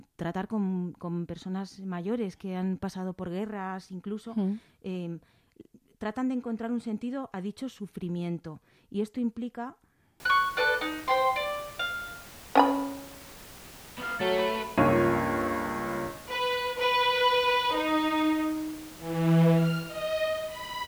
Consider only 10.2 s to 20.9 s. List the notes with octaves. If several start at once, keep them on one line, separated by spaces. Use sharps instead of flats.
C#6 F#6
A4 B4 D5 F#6
D#4
C5 G5 C6
D5
F5
C#4 G#5 B5
B3 F5
F#3 A3 A4
B4
C#2 G2 A#3 F4 C#5 D#7
B4
B4
D#4
E3
F6
D#5
B5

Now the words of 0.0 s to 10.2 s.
tratar con, personas mayores que han pasado por guerras incluso, em, tratan de encontrar un sentido a dicho sufrimiento y esto implica